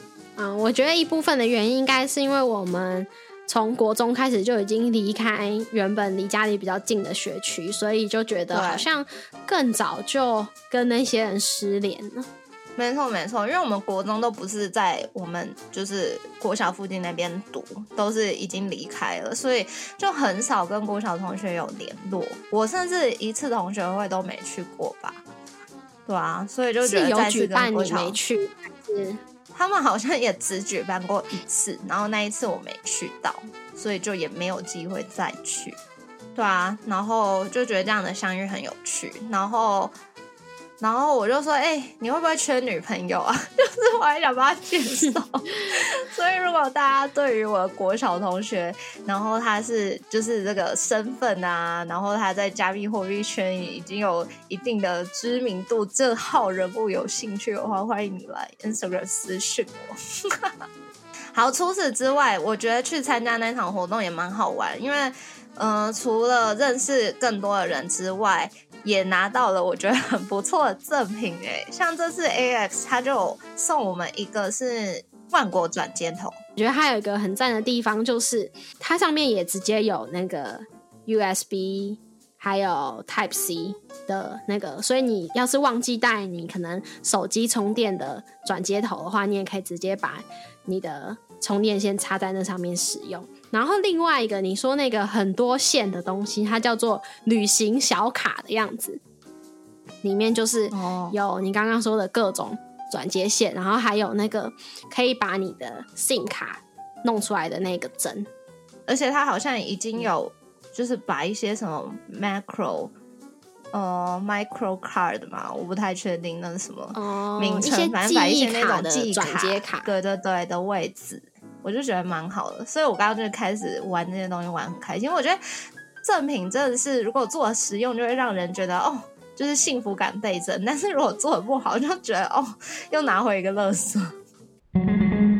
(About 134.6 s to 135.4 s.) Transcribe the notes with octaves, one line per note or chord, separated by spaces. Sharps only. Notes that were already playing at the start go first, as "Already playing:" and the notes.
F#3
G#3
F#3
G#3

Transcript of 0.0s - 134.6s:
嗯，我觉得一部分的原因应该是因为我们从国中开始就已经离开原本离家里比较近的学区，所以就觉得好像更早就跟那些人失联了。没错没错，因为我们国中都不是在我们就是国小附近那边读，都是已经离开了，所以就很少跟国小同学有联络。我甚至一次同学会都没去过吧？对啊，所以就觉得有举办你没去，是他们好像也只举办过一次，然后那一次我没去到，所以就也没有机会再去。对啊，然后就觉得这样的相遇很有趣，然后。然后我就说：“哎，你会不会缺女朋友啊？就是我还想帮他介绍。所以如果大家对于我的国小同学，然后他是就是这个身份啊，然后他在加密货币圈已经有一定的知名度，这号人物有兴趣的话，欢迎你来 Instagram 私讯我。好，除此之外，我觉得去参加那场活动也蛮好玩，因为嗯，除了认识更多的人之外。也拿到了我觉得很不错的赠品哎， 像这次 A X 他就送我们一个是万国转接头，我觉得它有一个很赞的地方就是它上面也直接有那个 U S B 还有 Type C 的那个，所以你要是忘记带你可能手机充电的转接头的话，你也可以直接把你的充电线插在那上面使用。然后另外一个，你说那个很多线的东西，它叫做旅行小卡的样子，里面就是有你刚刚说的各种转接线，然后还有那个 可以把你的 SIM 卡 弄出来的那个针，而且它好像已经有 就是把一些什么 macro 呃 micro card 嘛，我不太确定那是什么名称，反正把一些那种记转接卡，对对对的位置。我就觉得蛮好的，所以我刚刚就开始玩这些东西，玩很开心。我觉得赠品真的是，如果做的实用，就会让人觉得哦，就是幸福感倍增；但是如果做的不好，就觉得哦，又拿回一个乐色。